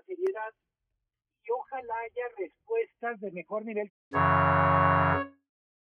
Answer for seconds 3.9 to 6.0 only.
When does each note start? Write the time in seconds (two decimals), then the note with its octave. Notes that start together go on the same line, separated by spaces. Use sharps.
4.13 F#2 C#3 E3 C#5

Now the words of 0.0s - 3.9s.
seriedad y ojalá haya respuestas de mejor nivel